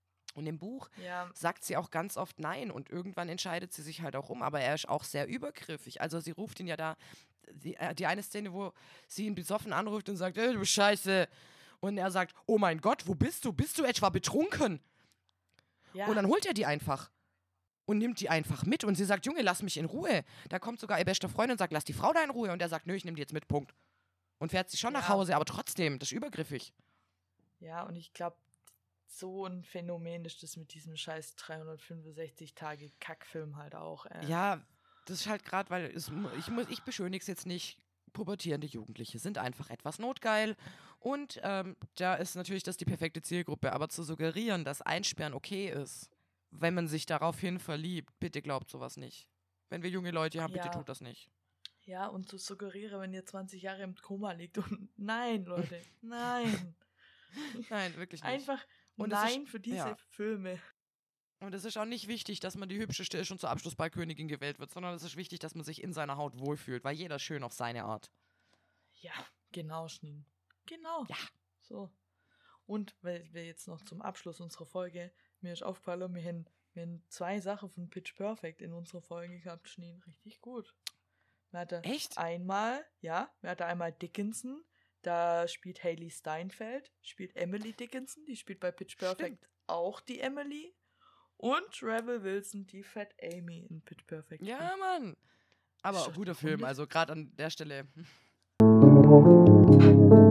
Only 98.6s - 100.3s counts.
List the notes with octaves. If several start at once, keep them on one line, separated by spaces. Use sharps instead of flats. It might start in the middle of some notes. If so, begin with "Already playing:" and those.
Already playing: A2 A3
C#3 D4
D3
F3
G#2
G#2 C#3
A3